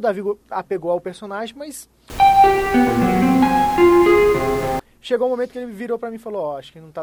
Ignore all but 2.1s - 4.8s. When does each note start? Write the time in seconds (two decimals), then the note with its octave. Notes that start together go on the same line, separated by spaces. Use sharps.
2.20 G5
2.44 G4
2.74 B3
2.87 A#2
3.02 F#3
3.22 C4
3.42 G#5
3.78 F4
4.06 G#4
4.35 C3
4.63 C3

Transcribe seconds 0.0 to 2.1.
O Davi go- apegou ao personagem, mas